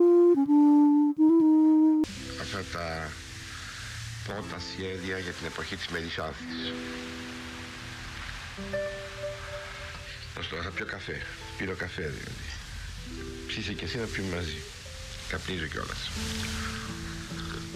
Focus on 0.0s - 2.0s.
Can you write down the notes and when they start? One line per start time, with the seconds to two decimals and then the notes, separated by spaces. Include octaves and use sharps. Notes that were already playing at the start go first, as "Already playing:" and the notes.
Already playing: F4
0.36 C#4
0.47 D4
1.18 D#4
1.30 E4
1.41 D#4